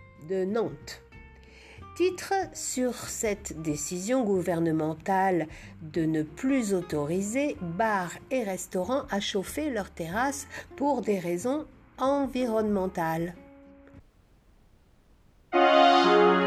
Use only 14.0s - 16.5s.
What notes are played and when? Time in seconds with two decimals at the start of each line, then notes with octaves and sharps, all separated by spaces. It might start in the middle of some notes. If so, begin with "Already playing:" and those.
15.52 C#4 F4 D#5 F5 F#5
16.03 F#3 G#4